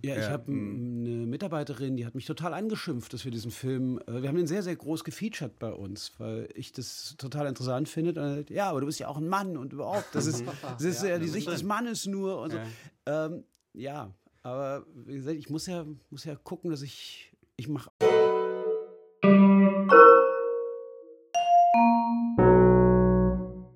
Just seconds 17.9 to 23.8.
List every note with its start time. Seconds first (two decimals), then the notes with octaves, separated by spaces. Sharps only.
18.01 F#3 A4 B4 D5 D#5
19.24 G3
19.89 E4 A#4 C5 A#5 C#6
21.35 F5
21.74 A#3
22.38 B1 F#3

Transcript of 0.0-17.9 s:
Ja, ich habe mm. eine Mitarbeiterin, die hat mich total angeschimpft, dass wir diesen Film, äh, wir haben den sehr, sehr groß gefeatured bei uns, weil ich das total interessant finde. Und dann, ja, aber du bist ja auch ein Mann und überhaupt, das ist, das ist ja, die Sicht des Mannes nur und so. Ähm, ja, aber wie gesagt, ich muss ja, muss ja gucken, dass ich, ich mache